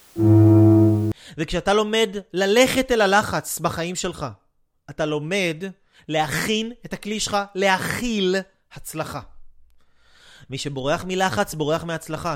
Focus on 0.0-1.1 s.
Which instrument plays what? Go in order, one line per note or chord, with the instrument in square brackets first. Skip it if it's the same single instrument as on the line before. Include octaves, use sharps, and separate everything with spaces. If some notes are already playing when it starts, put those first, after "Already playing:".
[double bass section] G#2 [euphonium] E4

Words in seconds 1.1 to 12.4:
וכשאתה לומד ללכת אל הלחץ בחיים שלך, אתה לומד להכין את הכלי שלך להכיל הצלחה. מי שבורח מלחץ, בורח מהצלחה.